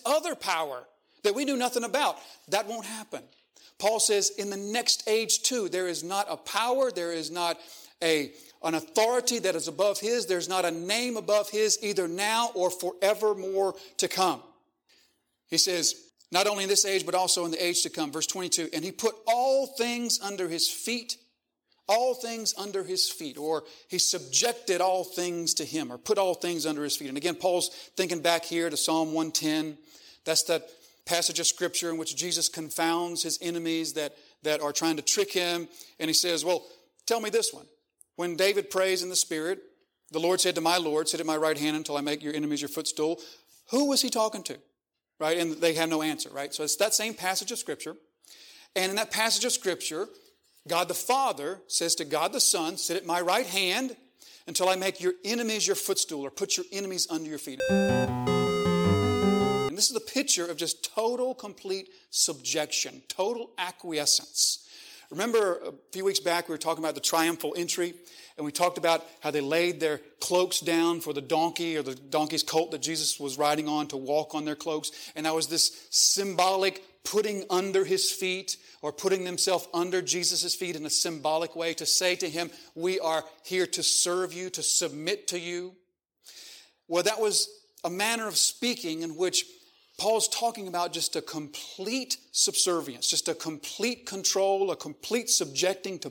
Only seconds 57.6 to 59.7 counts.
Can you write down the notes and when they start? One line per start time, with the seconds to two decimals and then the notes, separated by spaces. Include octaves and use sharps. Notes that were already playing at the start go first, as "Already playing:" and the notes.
Already playing: C5
57.69 G3
57.89 B2
58.07 B2
58.27 F3 G#4
58.46 F3
58.65 F3
58.84 G2
59.03 B3
59.22 G3
59.40 C3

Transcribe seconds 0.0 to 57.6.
other power that we knew nothing about. That won't happen. Paul says in the next age too, there is not a power, there is not a, an authority that is above his, there's not a name above his, either now or forevermore to come. He says, not only in this age, but also in the age to come. Verse 22, and he put all things under his feet, all things under his feet, or he subjected all things to him, or put all things under his feet. And again, Paul's thinking back here to Psalm 110. That's that passage of scripture in which Jesus confounds his enemies that, that are trying to trick him. And he says, Well, tell me this one. When David prays in the Spirit, the Lord said to my Lord, Sit at my right hand until I make your enemies your footstool. Who was he talking to? Right? And they have no answer, right? So it's that same passage of scripture. And in that passage of scripture, God the Father says to God the Son, Sit at my right hand until I make your enemies your footstool or put your enemies under your feet.